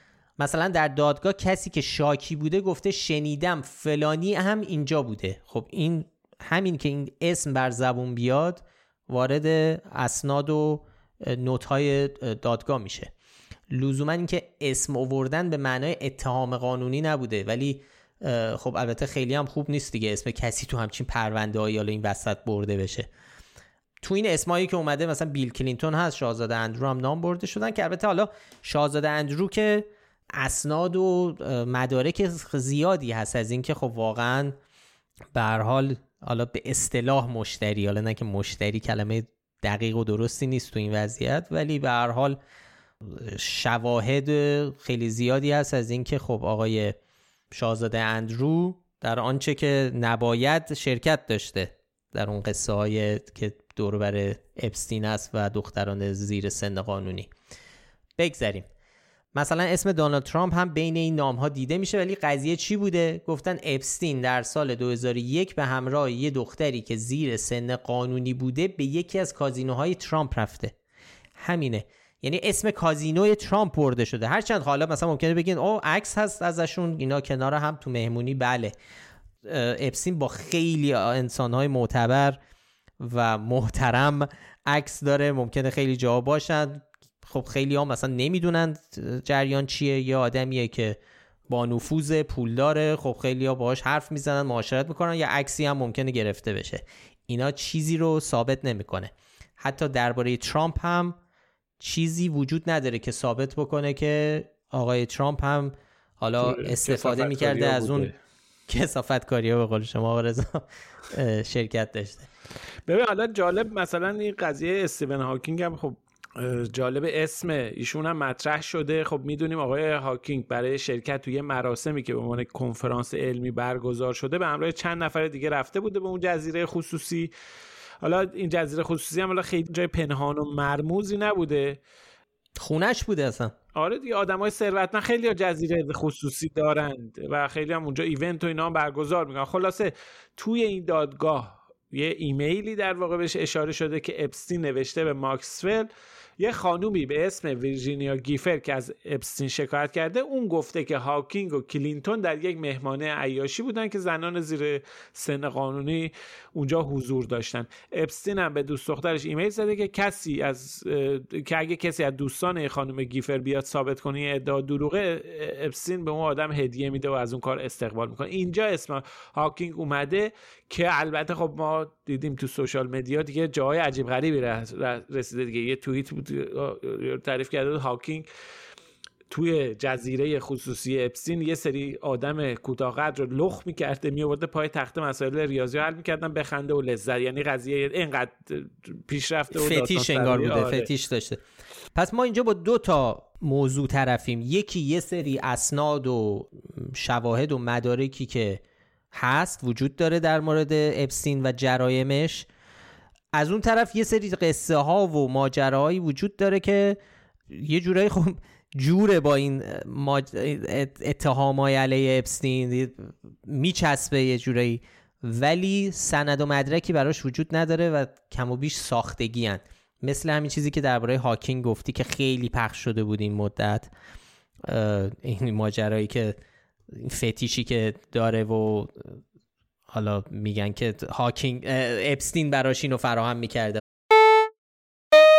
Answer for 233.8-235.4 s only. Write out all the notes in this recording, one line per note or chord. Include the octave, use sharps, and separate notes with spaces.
A4
D#5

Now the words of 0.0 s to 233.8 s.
مثلا در دادگاه کسی که شاکی بوده گفته شنیدم فلانی هم اینجا بوده. خب این همین که این اسم بر زبون بیاد وارد اسناد و نوت های دادگاه میشه. لزوما اینکه اسم اووردن به معنای اتهام قانونی نبوده ولی خب البته خیلی هم خوب نیست دیگه اسم کسی تو همچین پرونده هایی حالا این وسط برده بشه. تو این اسمایی که اومده مثلا بیل کلینتون هست شاهزاده اندرو هم نام برده شدن که البته حالا شاهزاده اندرو که اسناد و مدارک زیادی هست از اینکه خب واقعا به حال حالا به اصطلاح مشتری حالا نه که مشتری کلمه دقیق و درستی نیست تو این وضعیت ولی به هر حال شواهد خیلی زیادی هست از اینکه خب آقای شاهزاده اندرو در آنچه که نباید شرکت داشته در اون قصه های که دور بر اپستین است و دختران زیر سن قانونی. بگذریم. مثلا اسم دونالد ترامپ هم بین این نام ها دیده میشه ولی قضیه چی بوده؟ گفتن اپستین در سال 2001 به همراه یه دختری که زیر سن قانونی بوده به یکی از کازینوهای ترامپ رفته. همینه. یعنی اسم کازینوی ترامپ برده شده. هرچند حالا مثلا ممکنه بگین او عکس هست ازشون. اینا کنار هم تو مهمونی بله. اپسین با خیلی انسانهای معتبر و محترم عکس داره. ممکنه خیلی جا باشن. خب خیلی ها مثلا نمی‌دونن جریان چیه. یه آدمیه که با نفوذ پول داره. خب خیلی ها باهاش حرف می‌زنن معاشرت می‌کنن. یا عکسی هم ممکنه گرفته بشه. اینا چیزی رو ثابت نمی‌کنه. حتی درباره ترامپ هم چیزی وجود نداره که ثابت بکنه که آقای ترامپ هم حالا استفاده می‌کرده از اون کسافت کاری به قول شما رضا شرکت داشته. ببین حالا جالب مثلا این قضیه استیون هاکینگ هم خب جالب اسم ایشون هم مطرح شده. خب می‌دونیم آقای هاکینگ برای شرکت توی مراسمی که به عنوان کنفرانس علمی برگزار شده به همراه چند نفر دیگه رفته بوده به اون جزیره خصوصی. حالا این جزیره خصوصی هم حالا خیلی جای پنهان و مرموزی نبوده. خونش بوده اصلا. آره دیگه آدمای ثروتمند خیلی جزیره خصوصی دارند و خیلی هم اونجا event و اینا هم برگزار می‌کنن. خلاصه توی این دادگاه یه ایمیلی در واقع بهش اشاره شده که اپستین نوشته به مکسول یه خانومی به اسم ویرجینیا گیفر که از اپستین شکایت کرده اون گفته که هاکینگ و کلینتون در یک مهمانی عیاشی بودن که زنان زیر سن قانونی اونجا حضور داشتن. اپستین هم به دوست دخترش ایمیل زده که کسی از که اگه کسی از دوستان خانم گیفر بیاد ثابت کنه ادعا دروغه اپستین به اون آدم هدیه میده و از اون کار استقبال می‌کنه. اینجا اسم هاکینگ اومده که البته خب ما دیدیم تو social media دیگه جای عجیب غریبی رسیده دیگه. یه توییت بود تعریف کرده هاکینگ توی جزیره خصوصی اپستین یه سری آدم کوتاهقد رو لخت می‌کرده میاورده پای تخت مسائل ریاضی حل می‌کردن بخنده و لذت. یعنی قضیه اینقدر پیشرفته و فتیش انگار بوده آره. فتیش داشته. پس ما اینجا با دو تا موضوع طرفیم. یکی یه سری اسناد و شواهد و مدارکی که هست وجود داره در مورد اپسین و جرایمش. از اون طرف یه سری قصه ها و ماجراهایی وجود داره که یه جورایی خب جوره با این اتهامای علیه اپستین میچسبه یه جورایی. ولی سند و مدرکی براش وجود نداره و کم و بیش ساختگی هن. مثل همین چیزی که درباره هاکینگ گفتی که خیلی پخش شده بود این مدت. این ماجرایی که فتیشی که داره و حالا میگن که هاکینگ اپستین براش اینو فراهم می‌کرده.